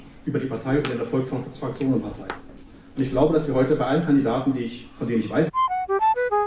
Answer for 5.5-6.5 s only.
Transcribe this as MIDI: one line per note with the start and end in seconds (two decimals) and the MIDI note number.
5.55 5.68 84
5.69 5.84 78
5.88 6.00 67
6.00 6.12 81
6.16 6.28 71
6.31 6.42 68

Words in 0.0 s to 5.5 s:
über die Partei, über den Erfolg von Fraktion und Partei. Und ich glaube, dass wir heute bei allen Kandidaten, die ich, von denen ich weiß,